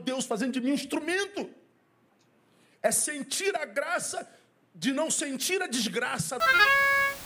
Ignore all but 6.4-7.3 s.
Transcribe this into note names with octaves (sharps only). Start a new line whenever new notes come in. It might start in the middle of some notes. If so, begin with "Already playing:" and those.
E5
C5
F4
G#4
C#5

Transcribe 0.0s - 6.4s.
Deus fazendo de mim um instrumento. É sentir a graça de não sentir a desgraça